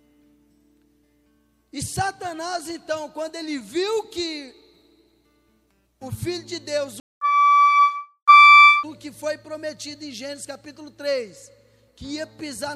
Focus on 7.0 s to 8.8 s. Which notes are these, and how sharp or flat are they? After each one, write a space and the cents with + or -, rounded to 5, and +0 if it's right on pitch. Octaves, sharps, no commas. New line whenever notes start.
D6 -30
D6 -10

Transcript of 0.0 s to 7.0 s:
E Satanás, então, quando ele viu que o Filho de Deus,